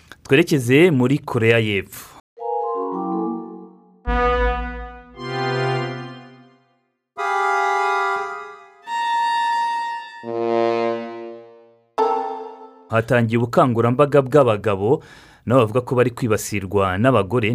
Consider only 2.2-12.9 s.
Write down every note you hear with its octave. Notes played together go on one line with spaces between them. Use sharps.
A#4 B4 F5 G#5 A#5
G#4 A#4 F5 A#5 C6
C#4 F#4 B5 C#6
F#3 E4 G5 D6
A#3 A4 G#5
A1 B3
C3 B3 F4 G4 C6
G4 G#4 F5 B5 D#6
A5 A#5
A#2
C4 A4 A#4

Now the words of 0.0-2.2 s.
Twerekeze muri koreya y'epfo.